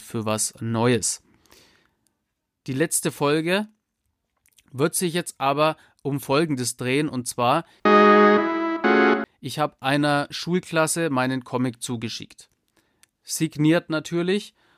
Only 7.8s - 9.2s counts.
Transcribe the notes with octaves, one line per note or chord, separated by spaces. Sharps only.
G#3 D#4 F#4 G#4 D#5
E4
A3 C#4 F4 F#4 G#4 F#5